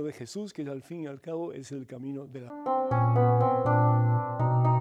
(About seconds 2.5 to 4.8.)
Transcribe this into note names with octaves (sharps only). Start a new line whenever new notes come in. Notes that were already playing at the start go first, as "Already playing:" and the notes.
Already playing: D4
C4
A#2 C#4
B3
C4
A#2 D4
B2 D#4
D#4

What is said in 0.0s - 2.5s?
de Jesús, que al fin y al cabo es el camino de la